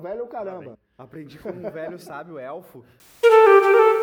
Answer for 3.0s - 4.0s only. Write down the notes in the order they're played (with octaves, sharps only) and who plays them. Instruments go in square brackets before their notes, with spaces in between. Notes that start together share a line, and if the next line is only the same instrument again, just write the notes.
[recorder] A#4
A4
G4
G4
A#4
A4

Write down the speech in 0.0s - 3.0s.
velho é o caramba. Aprendi com um velho sábio elfo